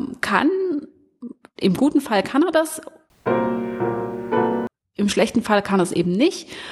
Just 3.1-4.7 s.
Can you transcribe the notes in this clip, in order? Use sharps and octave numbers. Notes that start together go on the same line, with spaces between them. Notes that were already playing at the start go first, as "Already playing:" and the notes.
C2 A#2 F#3 A#3 A#4 C5
C2 A#2 F#3 A#3
C2 A#2 F#3 A#3 A4 B4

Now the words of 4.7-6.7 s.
im schlechten Fall kann er es eben nicht,